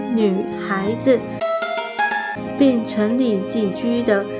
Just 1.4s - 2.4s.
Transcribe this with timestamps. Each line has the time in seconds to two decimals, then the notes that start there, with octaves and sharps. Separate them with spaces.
1.41 E5
1.62 F5
1.77 A#4
1.99 G#5
2.11 A5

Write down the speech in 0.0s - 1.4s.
女孩子，